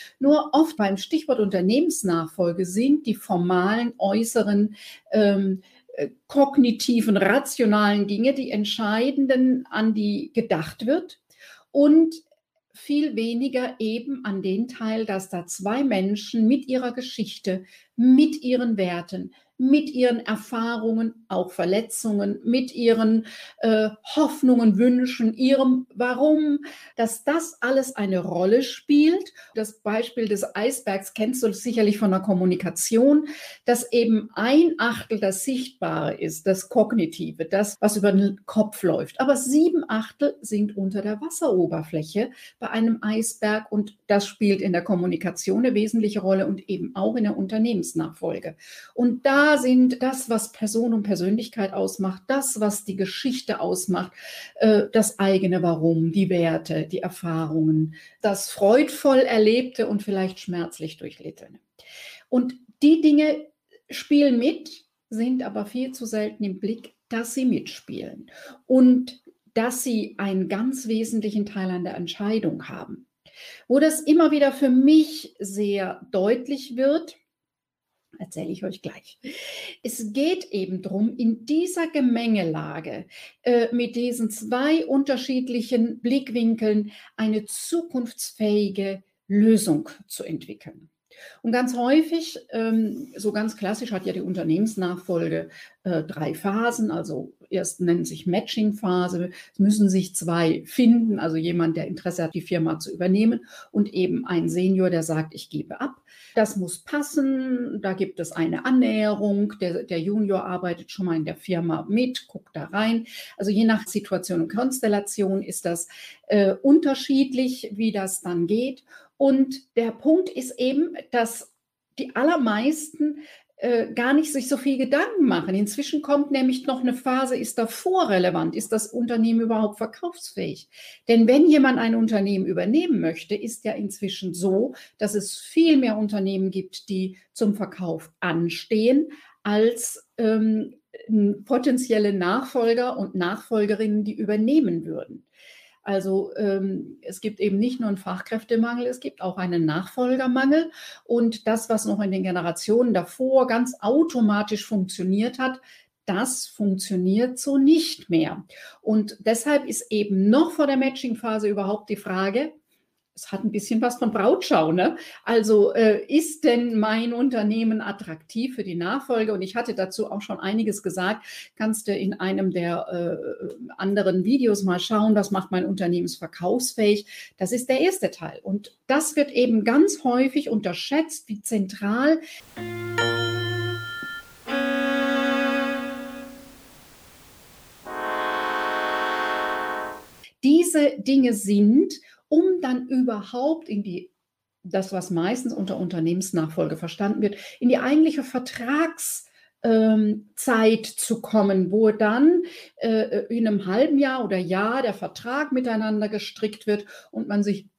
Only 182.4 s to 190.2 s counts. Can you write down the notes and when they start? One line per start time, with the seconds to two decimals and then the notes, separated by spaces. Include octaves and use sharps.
182.58 A2 F4
182.98 A#2 A#4 F6 A6
184.46 B3 C#4
187.86 G#3 A3 C4 D#4 F#4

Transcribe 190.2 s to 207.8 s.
diese Dinge sind, um dann überhaupt in die das, was meistens unter Unternehmensnachfolge verstanden wird, in die eigentliche Vertrags- Zeit zu kommen, wo dann äh, in einem halben Jahr oder Jahr der Vertrag miteinander gestrickt wird und man sich